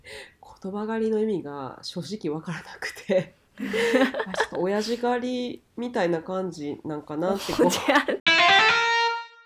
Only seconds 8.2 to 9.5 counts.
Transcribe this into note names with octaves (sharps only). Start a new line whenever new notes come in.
E4
F4
G4
A4
A#4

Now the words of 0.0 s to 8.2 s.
言葉狩りの意味が正直わからなくてあちょっと親父狩りみたいな感じなんかなって